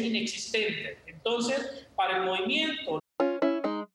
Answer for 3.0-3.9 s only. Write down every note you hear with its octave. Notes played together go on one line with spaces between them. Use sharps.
C#4 F4
C#4 E4
G#3 D#4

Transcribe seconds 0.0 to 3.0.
inexistente. Entonces, para el movimiento,